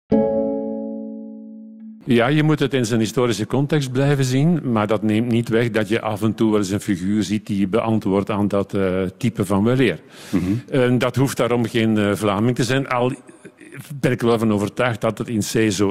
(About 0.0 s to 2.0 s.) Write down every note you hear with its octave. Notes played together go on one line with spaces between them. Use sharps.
A3 C#4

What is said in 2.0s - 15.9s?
Ja, je moet het in zijn historische context blijven zien, maar dat neemt niet weg dat je af en toe wel eens een figuur ziet die beantwoordt aan dat eh, type van weleer. En dat hoeft daarom geen eh, Vlaming te zijn. Al ben ik er wel van overtuigd dat het in C zo